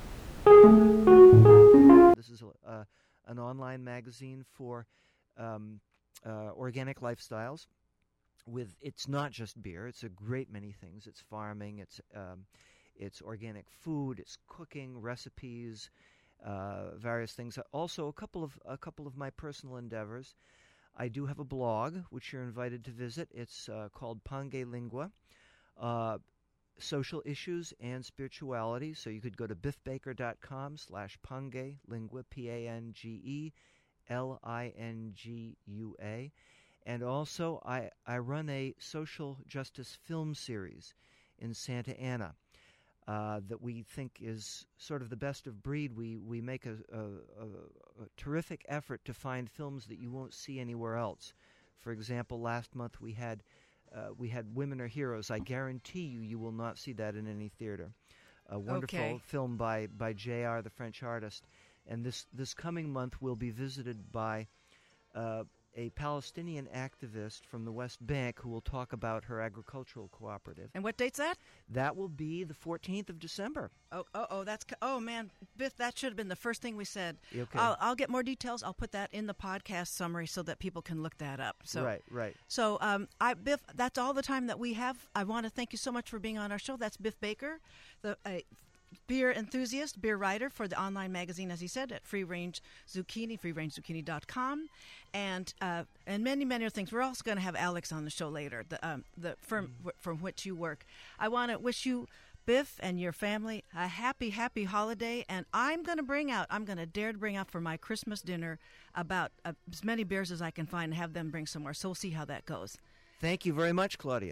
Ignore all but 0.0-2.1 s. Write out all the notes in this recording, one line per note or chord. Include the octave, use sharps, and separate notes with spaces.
G#4
A3
F#4
A2
G#4
C#4
F4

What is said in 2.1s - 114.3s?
This is a, a an online magazine for um, uh, organic lifestyles. With it's not just beer; it's a great many things. It's farming. It's um, it's organic food. It's cooking recipes, uh, various things. Also, a couple of a couple of my personal endeavors. I do have a blog which you're invited to visit. It's uh, called Pange Lingua. Uh, social issues and spirituality. So you could go to biffbaker.com slash pange lingua, P-A-N-G-E L-I-N-G-U-A. And also, I, I run a social justice film series in Santa Ana uh, that we think is sort of the best of breed. We, we make a, a, a, terrific effort to find films that you won't see anywhere else. For example, last month we had uh, we had Women Are Heroes. I guarantee you, you will not see that in any theater. A wonderful Okay. film by by J.R. the French artist. And this this coming month will be visited by uh, a Palestinian activist from the West Bank who will talk about her agricultural cooperative. And what date's that? That will be the 14th of December. Oh, oh, oh, that's oh man, Biff. That should have been the first thing we said. Okay. I'll, I'll get more details. I'll put that in the podcast summary so that people can look that up. So right, right. So, um, I, Biff, that's all the time that we have. I want to thank you so much for being on our show. That's Biff Baker, the a beer enthusiast, beer writer for the online magazine, as he said, at Free Range Zucchini, freerangezucchini.com, and uh, and many many other things. We're also going to have ALEKS on the show later, the um, the firm w- from which you work. I want to wish you Biff and your family a happy, happy holiday. And I'm going to bring out, I'm going to dare to bring out for my Christmas dinner about uh, as many beers as I can find and have them bring somewhere. So we'll see how that goes. Thank you very much, Claudia.